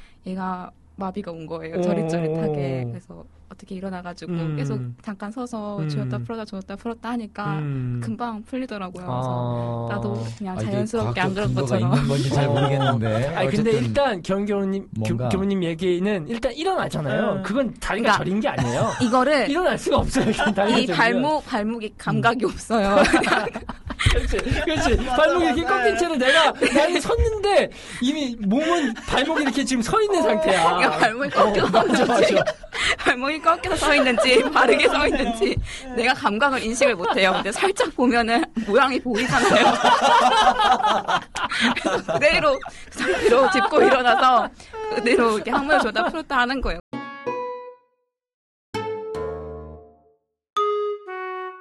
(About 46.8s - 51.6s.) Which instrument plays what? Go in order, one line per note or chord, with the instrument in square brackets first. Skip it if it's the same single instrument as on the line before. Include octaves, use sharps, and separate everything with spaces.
[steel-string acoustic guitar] C#4
B4
[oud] A4
D#2
[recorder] G#4 [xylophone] D#6
[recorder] F#4